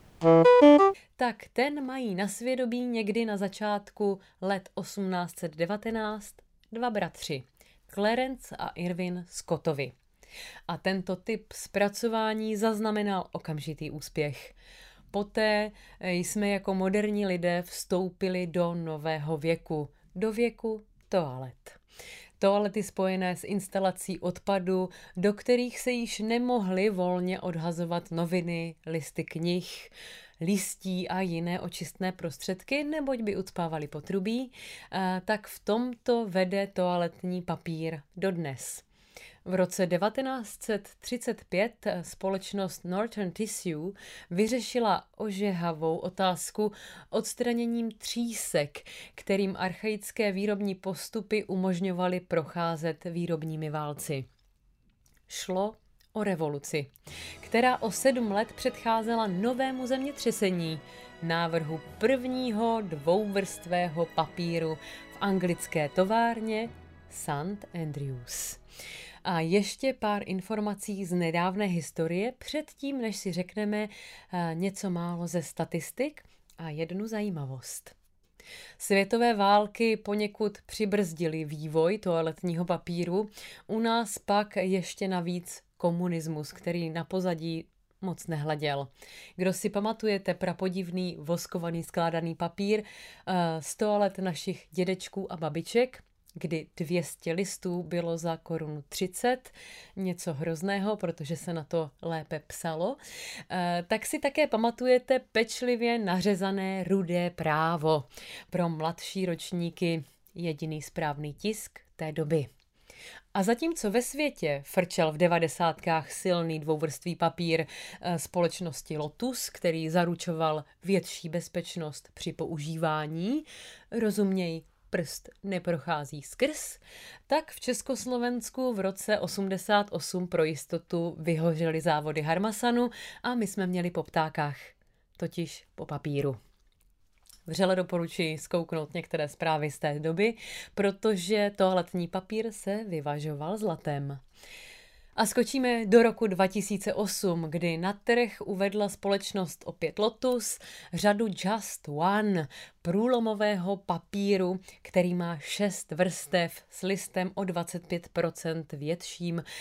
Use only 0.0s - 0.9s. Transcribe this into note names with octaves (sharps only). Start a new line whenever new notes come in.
E3
B4
D4
G4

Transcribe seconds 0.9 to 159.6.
tak ten mají na svědomí někdy na začátku let 1819 dva bratři, Clarence a Irvin Scottovi. A tento typ zpracování zaznamenal okamžitý úspěch. Poté jsme jako moderní lidé vstoupili do nového věku, do věku toalet. Toalety spojené s instalací odpadu, do kterých se již nemohly volně odhazovat noviny, listy knih, listí a jiné očistné prostředky, neboť by ucpávali potrubí, tak v tomto vede toaletní papír dodnes. V roce 1935 společnost Northern Tissue vyřešila ožehavou otázku odstraněním třísek, kterým archaické výrobní postupy umožňovaly procházet výrobními válci. Šlo o revoluci, která o sedm let předcházela novému zemětřesení, návrhu prvního dvouvrstvého papíru v anglické továrně St. Andrews. A ještě pár informací z nedávné historie předtím, než si řekneme eh, něco málo ze statistik a jednu zajímavost. Světové války poněkud přibrzdily vývoj toaletního papíru, u nás pak ještě navíc komunismus, který na pozadí moc nehleděl. Kdo si pamatujete prapodivný voskovaný skládaný papír eh, z toalet našich dědečků a babiček, kdy 200 listů bylo za korunu 30, něco hrozného, protože se na to lépe psalo, eh, tak si také pamatujete pečlivě nařezané rudé právo. Pro mladší ročníky jediný správný tisk té doby. A zatímco ve světě frčel v devadesátkách silný dvouvrstvý papír eh, společnosti Lotus, který zaručoval větší bezpečnost při používání, rozuměj prst neprochází skrz, tak v Československu v roce 88 pro jistotu vyhořely závody Harmasanu a my jsme měli po ptákách, totiž po papíru. Vřele doporučuji zkouknout některé zprávy z té doby, protože toaletní papír se vyvažoval zlatem. A skočíme do roku 2008, kdy na trh uvedla společnost opět Lotus řadu Just One, průlomového papíru, který má šest vrstev s listem o 25% větším